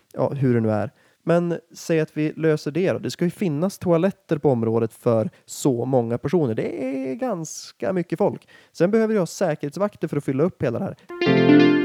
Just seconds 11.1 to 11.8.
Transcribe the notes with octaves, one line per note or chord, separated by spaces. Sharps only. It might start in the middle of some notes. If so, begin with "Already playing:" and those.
Already playing: F4
F4
C3 F3 A3 G4
F4
D4
F4